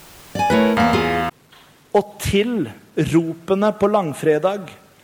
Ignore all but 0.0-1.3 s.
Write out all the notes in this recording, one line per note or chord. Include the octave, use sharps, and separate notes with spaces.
D5 G#5
A3 E4 A#4 B4 C#5
E2 A#3 E4 F5
F4 G#4